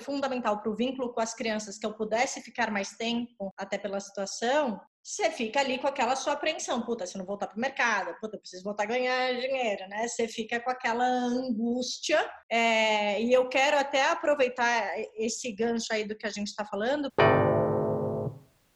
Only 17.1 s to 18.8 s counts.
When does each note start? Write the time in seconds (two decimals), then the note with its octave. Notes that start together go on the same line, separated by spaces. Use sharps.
17.18 G#1 D2 A2 C3 D#4 D5